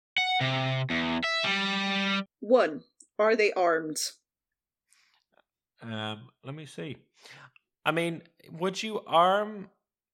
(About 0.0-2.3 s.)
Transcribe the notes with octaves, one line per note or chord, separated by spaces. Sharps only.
F#5
C3
E2
E5
G3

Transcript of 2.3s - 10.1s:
One, are they armed? Um, let me see. I mean, would you arm